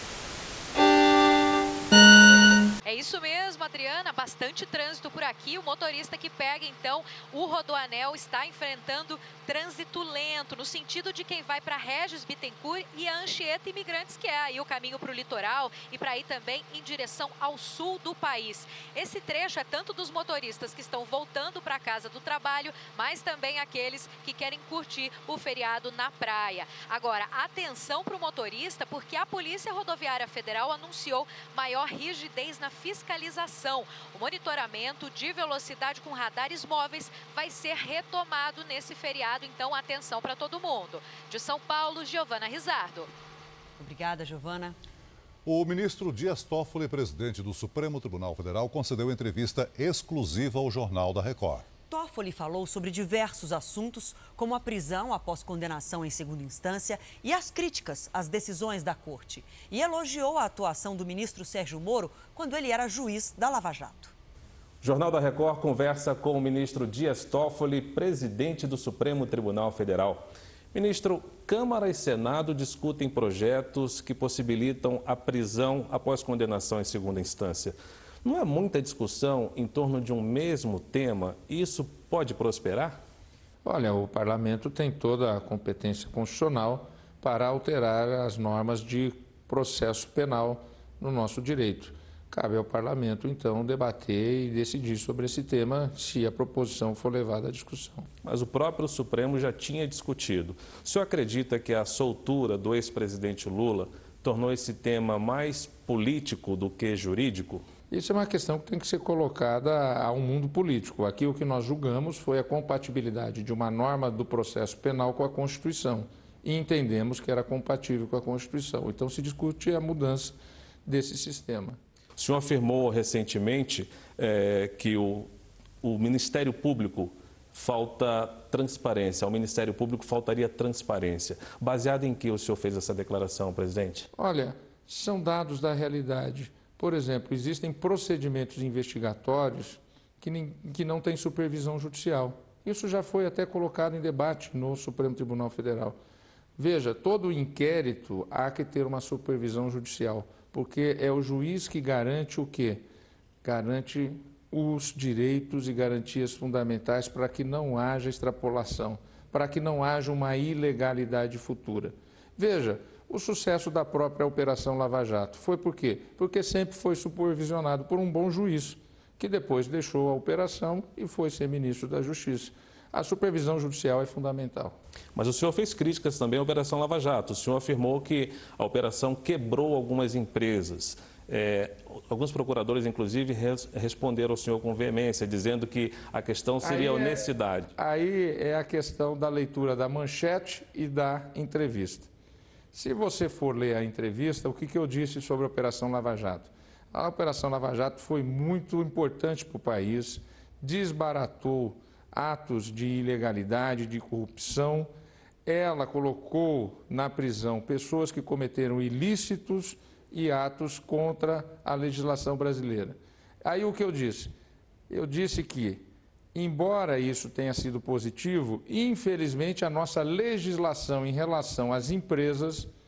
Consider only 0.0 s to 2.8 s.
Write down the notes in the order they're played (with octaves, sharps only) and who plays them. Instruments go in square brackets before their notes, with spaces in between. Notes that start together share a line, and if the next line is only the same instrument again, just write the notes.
[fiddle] D4 G4
[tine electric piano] G#3 [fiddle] A#5 F#6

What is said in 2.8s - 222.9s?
É isso mesmo, Adriana. Bastante trânsito por aqui. O motorista que pega, então, o Rodoanel está enfrentando trânsito lento, no sentido de quem vai para Regis Bittencourt e a Anchieta Imigrantes, que é aí o caminho para o litoral e para ir também em direção ao sul do país. Esse trecho é tanto dos motoristas que estão voltando para casa do trabalho, mas também aqueles que querem curtir o feriado na praia. Agora, atenção para o motorista, porque a Polícia Rodoviária Federal anunciou maior rigidez na fiscalização. O monitoramento de velocidade com radares móveis vai ser retomado nesse feriado, então atenção para todo mundo. De São Paulo, Giovana Rizardo. Obrigada, Giovana. O ministro Dias Toffoli, presidente do Supremo Tribunal Federal, concedeu entrevista exclusiva ao Jornal da Record. Toffoli falou sobre diversos assuntos, como a prisão após condenação em segunda instância e as críticas às decisões da corte. E elogiou a atuação do ministro Sérgio Moro quando ele era juiz da Lava Jato. Jornal da Record conversa com o ministro Dias Toffoli, presidente do Supremo Tribunal Federal. Ministro, Câmara e Senado discutem projetos que possibilitam a prisão após condenação em segunda instância. Não é muita discussão em torno de um mesmo tema? Isso pode prosperar? Olha, o parlamento tem toda a competência constitucional para alterar as normas de processo penal no nosso direito. Cabe ao parlamento, então, debater e decidir sobre esse tema se a proposição for levada à discussão. Mas o próprio Supremo já tinha discutido. O senhor acredita que a soltura do ex-presidente Lula tornou esse tema mais político do que jurídico? Isso é uma questão que tem que ser colocada ao mundo político. Aqui o que nós julgamos foi a compatibilidade de uma norma do processo penal com a Constituição e entendemos que era compatível com a Constituição. Então se discute a mudança desse sistema. O senhor afirmou recentemente é, que o, o Ministério Público falta transparência, ao Ministério Público faltaria transparência. Baseado em que o senhor fez essa declaração, presidente? Olha, são dados da realidade. Por exemplo, existem procedimentos investigatórios que, nem, que não têm supervisão judicial. Isso já foi até colocado em debate no Supremo Tribunal Federal. Veja, todo inquérito há que ter uma supervisão judicial, porque é o juiz que garante o quê? Garante os direitos e garantias fundamentais para que não haja extrapolação, para que não haja uma ilegalidade futura. Veja, o sucesso da própria Operação Lava Jato foi por quê? Porque sempre foi supervisionado por um bom juiz, que depois deixou a operação e foi ser ministro da Justiça. A supervisão judicial é fundamental. Mas o senhor fez críticas também à Operação Lava Jato. O senhor afirmou que a operação quebrou algumas empresas. É, alguns procuradores, inclusive, res, responderam ao senhor com veemência, dizendo que a questão seria aí a é- honestidade. Aí é a questão da leitura da manchete e da entrevista. Se você for ler a entrevista, o que, que eu disse sobre a Operação Lava Jato? A Operação Lava Jato foi muito importante para o país, desbaratou atos de ilegalidade, de corrupção. Ela colocou na prisão pessoas que cometeram ilícitos e atos contra a legislação brasileira. Aí o que eu disse? Eu disse que, embora isso tenha sido positivo, infelizmente a nossa legislação em relação às empresas